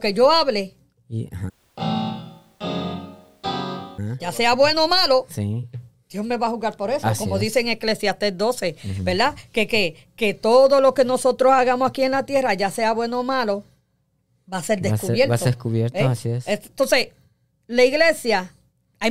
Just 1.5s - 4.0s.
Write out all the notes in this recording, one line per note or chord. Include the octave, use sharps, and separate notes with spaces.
B1 A2 E3 A3
F#2 C#3 F3 G#3
C#3 F#3 B3 E4 G4